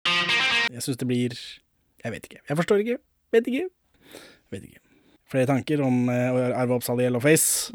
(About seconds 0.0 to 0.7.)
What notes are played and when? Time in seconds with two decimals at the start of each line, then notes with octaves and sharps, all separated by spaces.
0.06 F3
0.30 A#3
0.40 C4
0.52 A#3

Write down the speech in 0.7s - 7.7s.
Jeg syns det blir Jeg vet ikke. Jeg forstår ikke. Vet ikke. Vet ikke. Flere tanker om å Arve Oppsal i Yellowface?